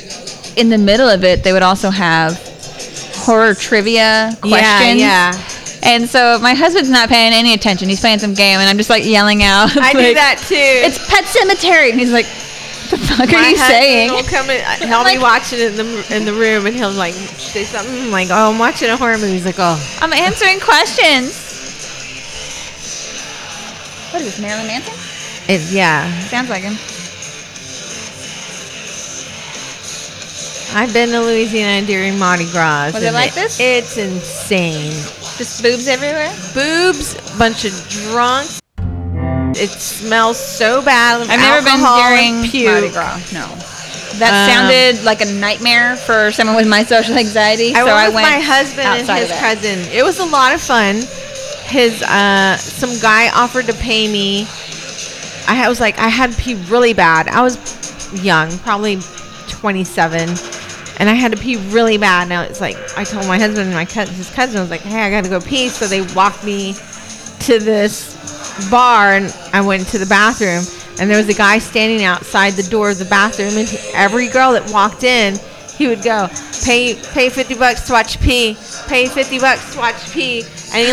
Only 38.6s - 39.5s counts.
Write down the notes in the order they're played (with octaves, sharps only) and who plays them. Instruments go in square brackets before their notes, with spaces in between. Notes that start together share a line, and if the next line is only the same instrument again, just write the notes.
[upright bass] F2 B2
[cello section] C3 E3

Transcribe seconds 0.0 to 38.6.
in the middle of it, they would also have horror trivia questions. Yeah, yeah. And so my husband's not paying any attention. He's playing some game, and I'm just like yelling out. I do that too. It's Pet Sematary, and he's like, "The fuck My are you saying?" Will come in, he'll Like- be watching it in the in the room, and he'll like say something like, "Oh, I'm watching a horror movie." He's like, "Oh, I'm answering questions. What is this, Marilyn Manson? it, yeah." Sounds like him. I've been to Louisiana during Mardi Gras. Was it and like this? It's insane. Just boobs everywhere. Boobs, bunch of drunks.